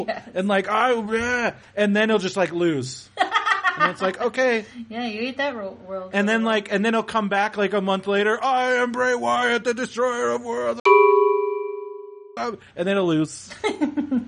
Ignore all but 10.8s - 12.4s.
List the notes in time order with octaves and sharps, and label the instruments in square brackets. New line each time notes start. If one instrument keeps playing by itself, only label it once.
[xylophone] G4 G#4 B5 C#6 D7